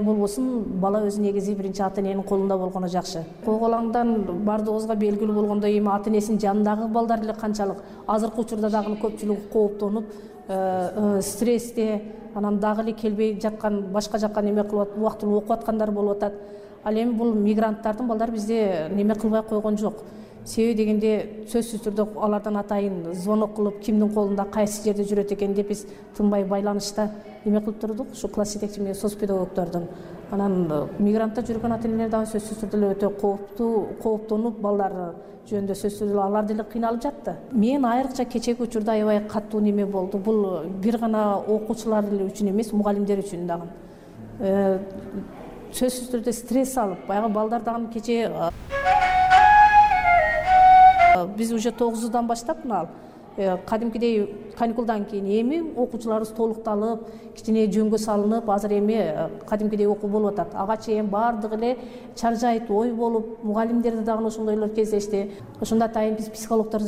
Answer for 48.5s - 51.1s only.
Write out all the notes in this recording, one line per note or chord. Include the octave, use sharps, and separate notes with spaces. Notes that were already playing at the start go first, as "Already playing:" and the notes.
C#5
F#5
G#5
F#5
F#5
G#5
F#5
F5
D#5
F#5
F5